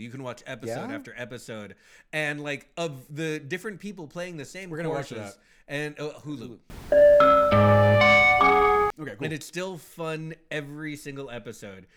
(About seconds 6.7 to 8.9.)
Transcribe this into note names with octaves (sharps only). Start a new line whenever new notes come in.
D5
E6
G#2 D5
F#5 C6
G#4 D6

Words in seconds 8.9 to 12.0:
Okay, cool. And it's still fun every single episode.